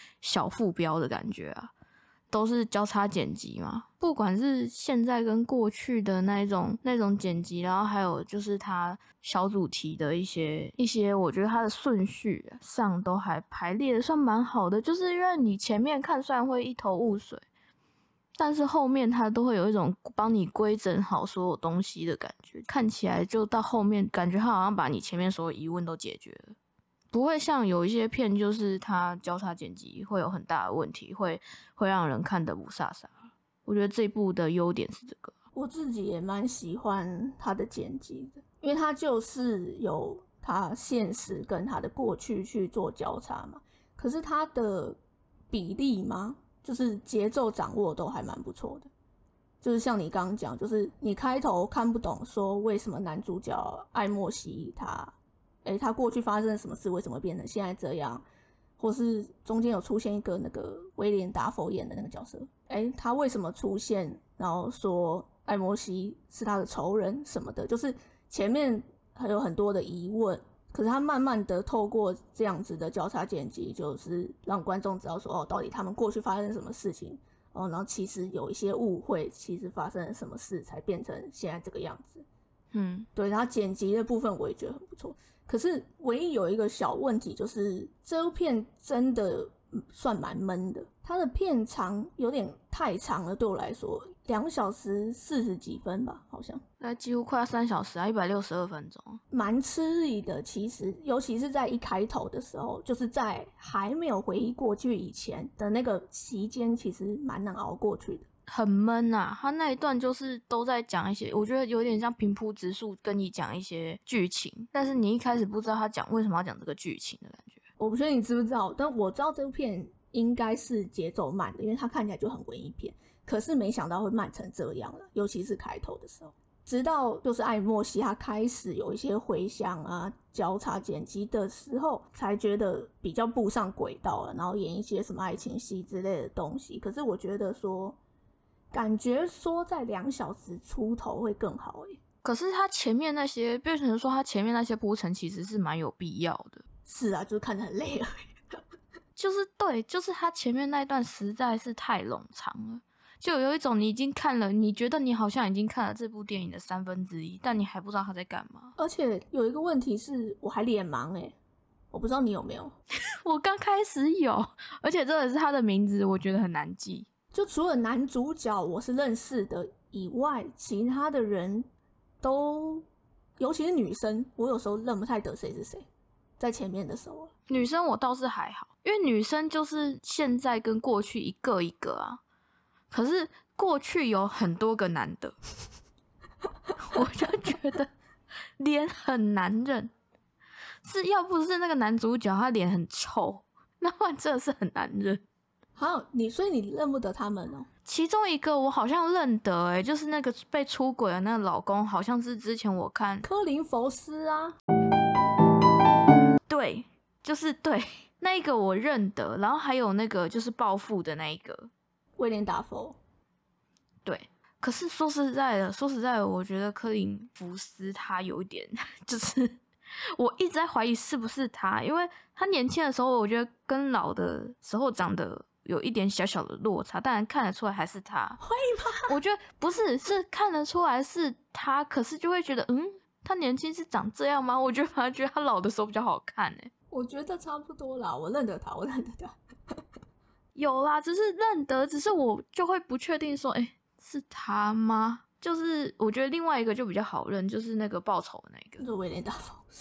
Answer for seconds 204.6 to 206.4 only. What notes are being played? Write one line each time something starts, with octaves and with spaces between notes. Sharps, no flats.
A2 E3 G3 F#5
G5
B5
A2 E3 G3 A5
B5
G5
A5
D3 A3 C#4 F#5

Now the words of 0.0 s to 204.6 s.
小副标的感觉啊。都是交叉剪辑嘛，不管是现在跟过去的那一种那种剪辑，然后还有就是它小主题的一些一些，我觉得它的顺序上都还排列的算蛮好的。就是因为你前面看虽然会一头雾水，但是后面它都会有一种帮你规整好所有东西的感觉，看起来就到后面感觉它好像把你前面所有疑问都解决了。不会像有一些片，就是它交叉剪辑会有很大的问题，会会让人看得不飒飒。我觉得这部的优点是这个，我自己也蛮喜欢它的剪辑的，因为它就是有它现实跟它的过去去做交叉嘛。可是它的比例嘛，就是节奏掌握都还蛮不错的。就是像你刚刚讲，就是你开头看不懂，说为什么男主角爱莫西他。哎，他过去发生了什么事？为什么变成现在这样？或是中间有出现一个那个威廉达佛演的那个角色？哎，他为什么出现？然后说艾摩西是他的仇人什么的？就是前面还有很多的疑问，可是他慢慢的透过这样子的交叉剪辑，就是让观众知道说，哦，到底他们过去发生什么事情？哦，然后其实有一些误会，其实发生了什么事才变成现在这个样子？嗯，对，然后剪辑的部分我也觉得很不错。可是唯一有一个小问题，就是这部片真的算蛮闷的。它的片长有点太长了，对我来说，两小时四十几分吧，好像。那几乎快要三小时啊，一百六十二分钟，蛮吃力的。其实，尤其是在一开头的时候，就是在还没有回忆过去以前的那个期间，其实蛮难熬过去的。很闷呐，他那一段就是都在讲一些，我觉得有点像平铺直述跟你讲一些剧情，但是你一开始不知道他讲为什么要讲这个剧情的感觉。我不确定你知不知道，但我知道这部片应该是节奏慢的，因为它看起来就很文艺片，可是没想到会慢成这样了，尤其是开头的时候，直到就是艾莫西他开始有一些回想啊、交叉剪辑的时候，才觉得比较步上轨道了，然后演一些什么爱情戏之类的东西。可是我觉得说。感觉说在两小时出头会更好诶，可是他前面那些变成说他前面那些铺陈其实是蛮有必要的。是啊，就是看着很累而已。就是对，就是他前面那段实在是太冗长了，就有一种你已经看了，你觉得你好像已经看了这部电影的三分之一，但你还不知道他在干嘛。而且有一个问题是我还脸盲诶，我不知道你有没有。我刚开始有，而且这也是他的名字，我觉得很难记。就除了男主角我是认识的以外，其他的人都，尤其是女生，我有时候认不太得谁是谁。在前面的时候，女生我倒是还好，因为女生就是现在跟过去一个一个啊。可是过去有很多个男的，我就觉得脸很难认。是要不是那个男主角他脸很臭，那话真的是很难认。好，你所以你认不得他们哦。其中一个我好像认得，哎，就是那个被出轨的那个老公，好像是之前我看科林佛斯啊。